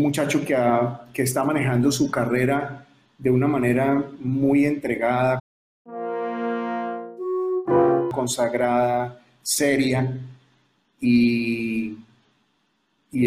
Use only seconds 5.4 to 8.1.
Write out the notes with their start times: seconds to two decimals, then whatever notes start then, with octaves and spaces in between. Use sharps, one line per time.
5.88 F3 A#3
7.18 F#4
7.67 D2 A#2 C#3 F4 G4 B4